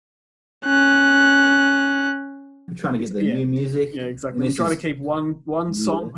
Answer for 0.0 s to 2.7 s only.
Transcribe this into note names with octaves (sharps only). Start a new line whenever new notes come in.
C#4 F#6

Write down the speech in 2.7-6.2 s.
We're trying to get the Yeah. new music. Yeah, exactly. We're trying is- to keep one one song Yeah.